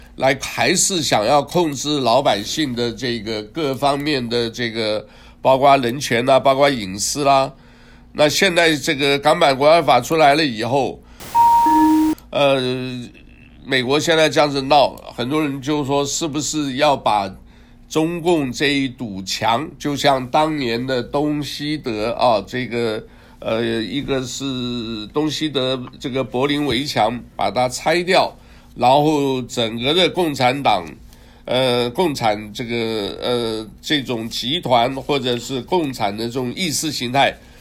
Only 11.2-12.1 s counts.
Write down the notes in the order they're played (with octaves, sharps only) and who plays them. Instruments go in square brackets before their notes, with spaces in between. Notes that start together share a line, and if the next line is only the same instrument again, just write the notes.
[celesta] A#5
D#4